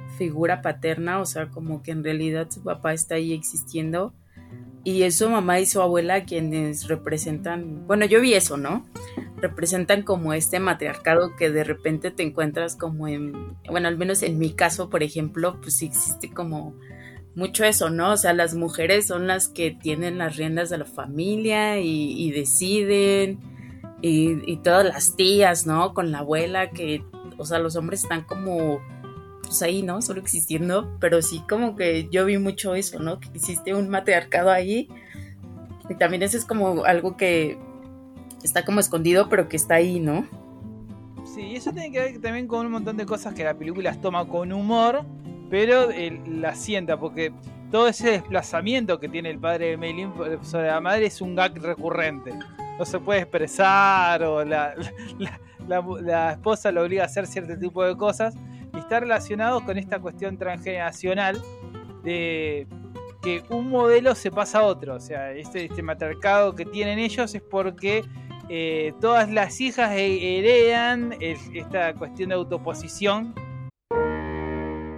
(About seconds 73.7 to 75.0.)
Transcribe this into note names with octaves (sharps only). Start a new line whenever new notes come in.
D#2 A#4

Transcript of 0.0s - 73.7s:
figura paterna, o sea, como que en realidad su papá está ahí existiendo, y es su mamá y su abuela quienes representan, bueno, yo vi eso, ¿no? Representan como este matriarcado que de repente te encuentras como en, bueno, al menos en mi caso, por ejemplo, pues sí existe como mucho eso, ¿no? O sea, las mujeres son las que tienen las riendas de la familia y, deciden, y, y, todas las tías, ¿no? Con la abuela, que, o sea, los hombres están como, pues ahí, ¿no? Solo existiendo, pero sí como que yo vi mucho eso, ¿no? Que existe un matriarcado ahí, y también eso es como algo que está como escondido, pero que está ahí, ¿no? Sí, eso tiene que ver también con un montón de cosas que la película toma con humor, pero la sienta, porque todo ese desplazamiento que tiene el padre de Meilin sobre la madre es un gag recurrente. No se puede expresar, o la, esposa lo obliga a hacer cierto tipo de cosas, y está relacionado con esta cuestión transgeneracional de que un modelo se pasa a otro. O sea, este, este matriarcado que tienen ellos es porque eh, todas las hijas heredan esta cuestión de autoposición